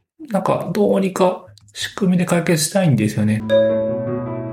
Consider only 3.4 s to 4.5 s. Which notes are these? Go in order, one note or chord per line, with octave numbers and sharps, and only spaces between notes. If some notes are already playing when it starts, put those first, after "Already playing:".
Already playing: A2
E4 C#5
A3
B2
B2
E4